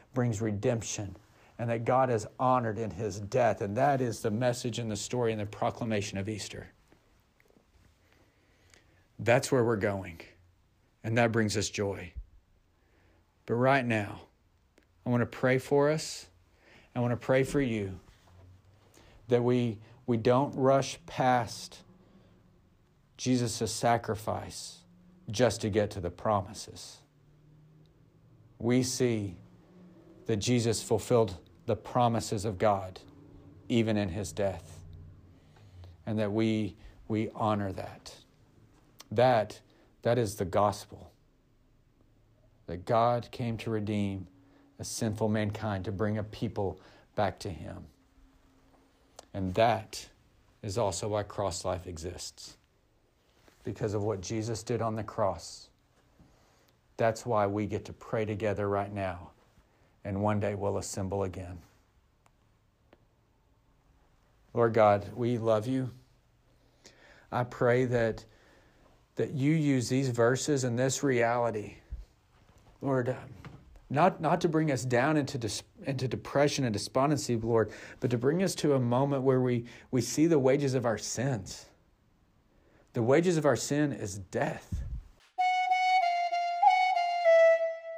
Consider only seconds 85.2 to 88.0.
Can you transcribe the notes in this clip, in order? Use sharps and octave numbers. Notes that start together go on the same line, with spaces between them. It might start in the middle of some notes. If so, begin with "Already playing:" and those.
F#5
F#5
F5
F5
G#5
F#5
F5
E5